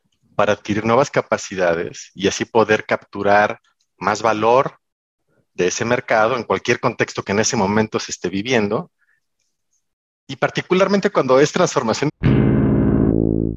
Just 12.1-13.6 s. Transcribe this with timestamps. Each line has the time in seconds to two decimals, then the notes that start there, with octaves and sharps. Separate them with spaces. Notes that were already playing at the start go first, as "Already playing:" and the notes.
12.23 A1 D2 C3 G#3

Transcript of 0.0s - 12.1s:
para adquirir nuevas capacidades y así poder capturar más valor de ese mercado en cualquier contexto que en ese momento se esté viviendo. Y particularmente cuando es transformación